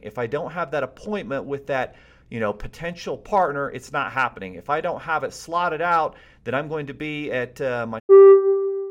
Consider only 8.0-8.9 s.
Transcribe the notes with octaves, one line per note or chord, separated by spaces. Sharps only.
G4